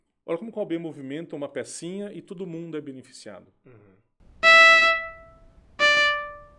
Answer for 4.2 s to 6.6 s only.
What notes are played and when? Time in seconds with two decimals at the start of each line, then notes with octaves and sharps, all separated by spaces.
4.44 E5
5.80 D5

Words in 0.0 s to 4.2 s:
olha como o OAB movimenta uma pecinha e todo mundo é beneficiado. Uhum.